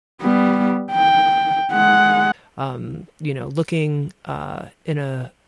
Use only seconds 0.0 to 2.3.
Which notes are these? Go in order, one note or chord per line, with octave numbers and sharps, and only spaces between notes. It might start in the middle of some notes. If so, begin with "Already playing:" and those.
G3 B3
G5
G#3 F#5